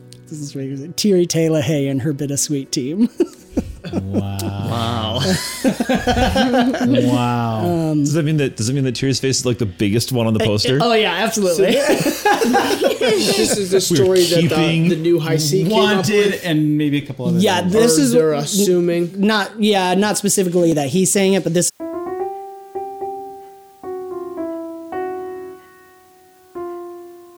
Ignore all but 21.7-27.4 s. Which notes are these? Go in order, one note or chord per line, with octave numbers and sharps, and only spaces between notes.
E4
F4
F#4
G4
G4
G4
F#4
F4
E4
F#4
F4